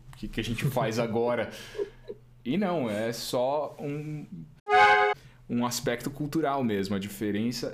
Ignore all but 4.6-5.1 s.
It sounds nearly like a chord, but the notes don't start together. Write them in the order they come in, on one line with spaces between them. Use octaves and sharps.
G#4 F#5 C5